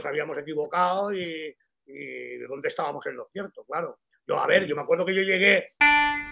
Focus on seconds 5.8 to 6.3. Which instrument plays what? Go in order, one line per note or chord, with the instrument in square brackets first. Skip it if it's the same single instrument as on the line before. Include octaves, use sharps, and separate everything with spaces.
[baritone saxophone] D4